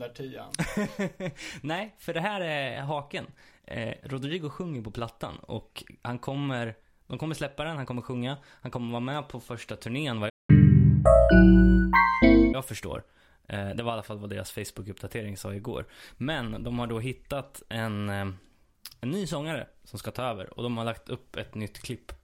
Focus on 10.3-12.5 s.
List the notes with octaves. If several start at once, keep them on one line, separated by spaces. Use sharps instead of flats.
E2 G#2 B2 D3 D#3 G3
A#1 C#5 D#5 E5
A1 F#3 E4 F#6
A#5 C6 C#6 G6 B6 C7
G1 A#3 C4 E4 C#7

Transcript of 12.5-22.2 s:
jag förstår. Eh, det var i alla fall vad deras Facebook-uppdatering sa igår. Men de har då hittat en, eh, en ny sångare som ska ta över och de har lagt upp ett nytt klipp